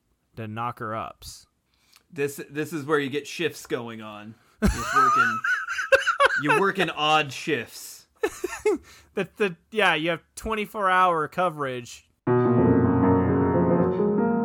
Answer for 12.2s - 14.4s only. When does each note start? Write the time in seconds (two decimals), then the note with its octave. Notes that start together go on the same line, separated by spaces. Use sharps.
12.27 B2
12.45 A#2
12.57 F2
12.65 F#2
12.84 F#2
13.03 F#2
13.28 C#3
13.54 F3
13.70 F3
13.79 F#3
13.98 G#3
14.18 A#3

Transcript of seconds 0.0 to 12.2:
the knocker ups This this is where you get shifts going on. Just working. you're working odd shifts. The the yeah, you have 24 hour coverage